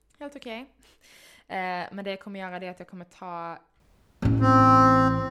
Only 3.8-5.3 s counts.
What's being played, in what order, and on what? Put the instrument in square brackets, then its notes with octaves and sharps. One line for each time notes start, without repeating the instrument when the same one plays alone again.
[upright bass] A1 C#4
[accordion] C4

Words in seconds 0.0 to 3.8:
Helt okej. Okay. Eh, men det jag kommer göra det är att jag kommer ta